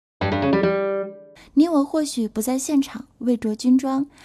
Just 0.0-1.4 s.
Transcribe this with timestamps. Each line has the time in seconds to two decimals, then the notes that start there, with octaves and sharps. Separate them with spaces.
0.21 G2
0.32 G2
0.42 C#3
0.53 G3
0.63 G3